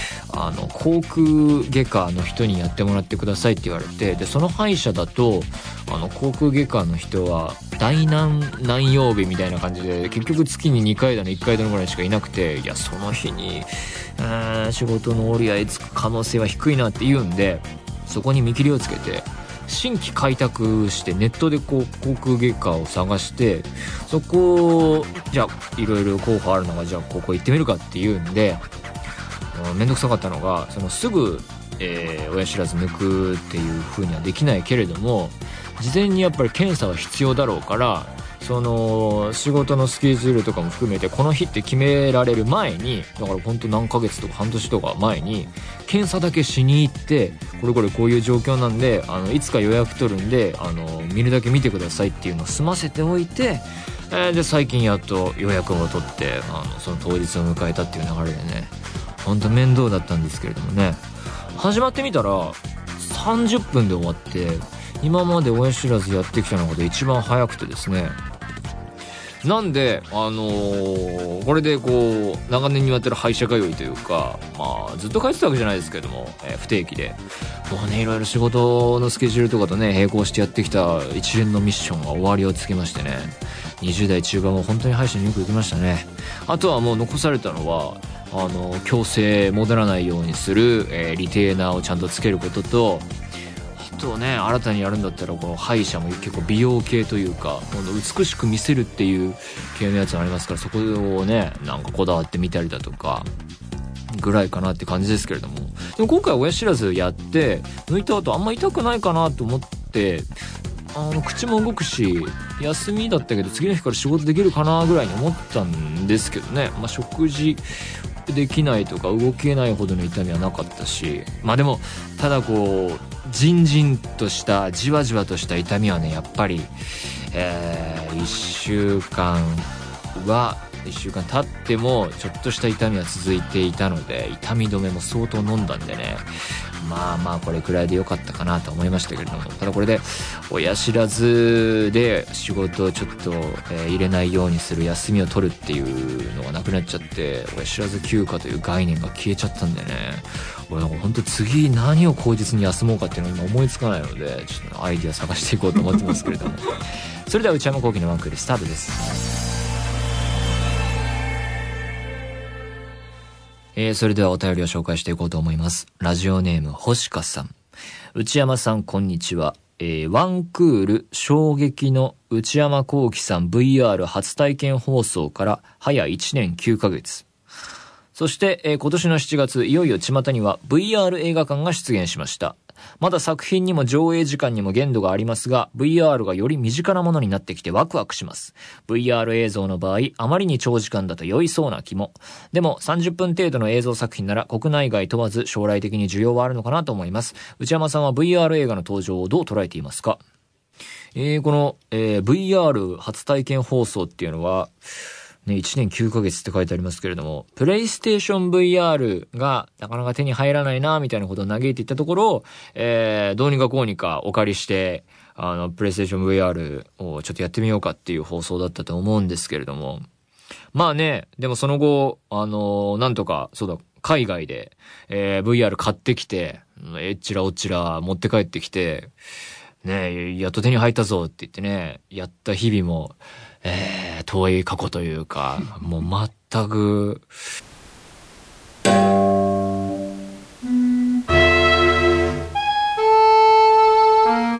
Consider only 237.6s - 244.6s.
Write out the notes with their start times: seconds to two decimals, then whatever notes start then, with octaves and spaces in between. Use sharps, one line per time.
238.85 G2
240.62 B3
241.29 E2 D3 F4 E5
242.56 G#5
242.99 A4
244.26 A#3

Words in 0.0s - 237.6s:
あの口腔外科の人にやってもらってくださいって言われてでその歯医者だと あの口腔外科の人は大難何曜日みたいな感じで結局月に2回だの1回だのぐらいしかいなくていやその日に 仕事の折り合いつく可能性は低いなって言うんでそこに見切りをつけて新規開拓してネットでこう航空外科を探してそこをじゃあいろいろ候補あるのがじゃあここ行ってみるかっていうんで面倒くさかったのがそのすぐ、えー、親知らず抜くっていうふうにはできないけれども事前にやっぱり検査は必要だろうからその仕事のスケジュールとかも含めてこの日って決められる前にだから本当何ヶ月とか半年とか前に検査だけしに行ってこれこれこういう状況なんであのいつか予約取るんであの見るだけ見てくださいっていうのを済ませておいて、え、で最近やっと予約を取ってあのその当日を迎えたっていう流れでねほんと面倒だったんですけれどもね。始まってみたら30分で終わって 今まで親知らずやってきた中で一番早くてですねなんで、あのー、これでこう、長年にわたる歯医者通いというか、まあ、ずっと通ってたわけじゃないですけども、えー、不定期で。もうね、いろいろ仕事のスケジュールとかとね、並行してやってきた一連のミッションが終わりをつけましてね、20代中盤も本当に歯医者によく行きましたね。あとはもう残されたのは、あの、強制戻らないようにする、え、リテーナーをちゃんとつけることと、とね新たにやるんだったらこの歯医者も結構美容系というか美しく見せるっていう系のやつがありますからそこをねなんかこだわってみたりだとかぐらいかなって感じですけれども。でも今回親知らずやって抜いた後あんま痛くないかなと思ってあの口も動くし休みだったけど次の日から仕事できるかなぐらいに思ったんですけどね、まあ、食事できないとか動けないほどの痛みはなかったし。まあでもただこうじんじんとしたじわじわとした痛みはねやっぱり、えー、1週間 は 1週間経ってもちょっとした痛みは続いていたので痛み止めも相当飲んだんでね まあまあこれくらいで良かったかなと思いましたけれども。ただこれで親知らずで仕事をちょっと、えー、入れないようにする休みを取るっていうのがなくなっちゃって親知らず休暇という概念が消えちゃったんでね。俺なんか本当次何を口実に休もうかっていうのを今思いつかないのでちょっとアイディア探していこうと思ってますけれども。それでは内山昂輝のワンクールスタートです。えー、それではお便りを紹介していこうと思います。ラジオネーム、星香さん。内山さん、こんにちは。えー、ワンクール衝撃の内山幸輝さん VR 初体験放送から早1年9ヶ月。そして、えー、今年の7月、いよいよ巷には VR 映画館が出現しました。まだ作品にも上映時間にも限度がありますが、VR がより身近なものになってきてワクワクします。VR 映像の場合、あまりに長時間だと酔いそうな気も。でも、30分程度の映像作品なら国内外問わず将来的に需要はあるのかなと思います。内山さんは VR 映画の登場をどう捉えていますか？えー、この、えー、VR 初体験放送っていうのは、ね、1年9ヶ月って書いてありますけれども、プレイステーション VR がなかなか手に入らないな、みたいなことを嘆いていったところ、えー、どうにかこうにかお借りして、あの、プレイステーション VR をちょっとやってみようかっていう放送だったと思うんですけれども、まあね、でもその後、あのー、なんとか、そうだ、海外で、えー、VR 買ってきて、えっちらおっちら持って帰ってきて、ねえやっと手に入ったぞって言ってね、やった日々も、えー、遠い過去というか、もう全く